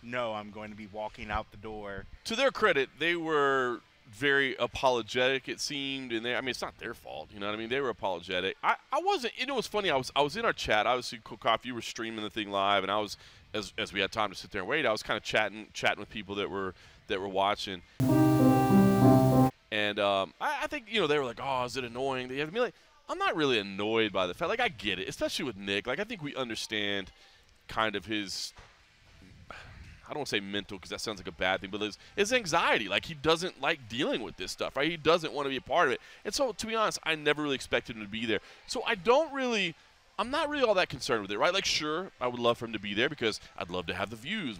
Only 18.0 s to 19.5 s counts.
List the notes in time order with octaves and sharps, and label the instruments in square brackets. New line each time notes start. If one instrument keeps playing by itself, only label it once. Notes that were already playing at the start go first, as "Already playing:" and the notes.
Already playing: [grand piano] C3
[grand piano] D#4 [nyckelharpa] G4
[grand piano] C4
G3
C3
C4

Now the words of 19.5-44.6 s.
and um, I, I think you know they were like, "Oh, is it annoying?" They have to be like, I'm not really annoyed by the fact. Like, I get it, especially with Nick. Like, I think we understand kind of his I don't want to say mental because that sounds like a bad thing, but his, his anxiety. Like he doesn't like dealing with this stuff, right? He doesn't want to be a part of it. And so, to be honest, I never really expected him to be there. So I don't really. I'm not really all that concerned with it, right? Like, sure, I would love for him to be there because I'd love to have the views.